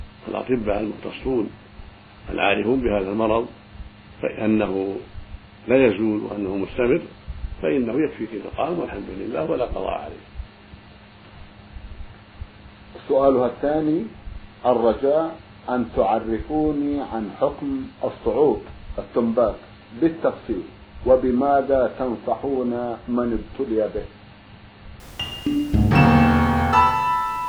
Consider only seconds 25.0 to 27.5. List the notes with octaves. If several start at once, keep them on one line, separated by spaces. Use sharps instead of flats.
F7
D4
C2 G#2 A3
E1 D#2 D3 F#3 C4 E7
A5 B5 E6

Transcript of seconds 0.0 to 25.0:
الأطباء المختصون العارفون بهذا المرض فإنه لا يزول وأنه مستمر فإنه يكفيك الإقام والحمد لله ولا قضاء عليه. سؤالها الثاني الرجاء أن تعرفوني عن حكم الصعود التنبات بالتفصيل وبماذا تنصحون من ابتلي به؟